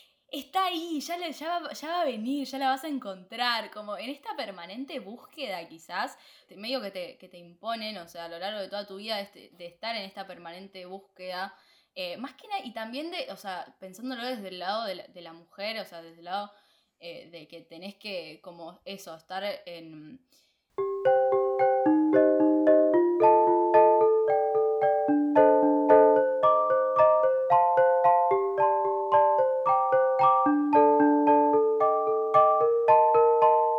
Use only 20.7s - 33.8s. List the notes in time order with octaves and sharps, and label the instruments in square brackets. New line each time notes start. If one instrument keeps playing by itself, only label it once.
[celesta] G4
C5 G5
G4
C5 G5
D#4
G4 C5 D#5
D#4
G4 C5 D#5
F4
A4 D#5 A5
F4
A4 D#5 A5
A4
D5 G5
A4
D5 G5
D4
A4 C5 D#5 A5
D4
A4 C5 D#5 A5
C5
D#5 A#5 D6
C5
D#5 A#5 D6
C5
F5 A5 C6
C5
F5 A5 C6
G4
D5 A5 C6
G4
D5 A5 C6
C5
G5 A#5 D6
C5
G5 A#5 D6
D4
A4 D5 A5
D4
A4 D5 A5
A4
D#5 G5 D6
A4
D#5 G5 D6
A#4
D#5 A5 C6
A#4
D#5 A5 C6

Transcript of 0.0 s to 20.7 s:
está ahí, ya, le, ya, va, ya, va, a venir, ya la vas a encontrar, como en esta permanente búsqueda quizás, medio que te, que te imponen, o sea, a lo largo de toda tu vida de, este, de estar en esta permanente búsqueda, eh, más que nada, y también de, o sea, pensándolo desde el lado de la, de la mujer, o sea, desde el lado eh, de que tenés que, como eso, estar en,